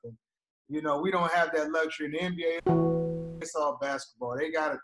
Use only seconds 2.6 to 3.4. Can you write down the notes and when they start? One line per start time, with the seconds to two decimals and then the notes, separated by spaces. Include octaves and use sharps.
2.67 E3 F#4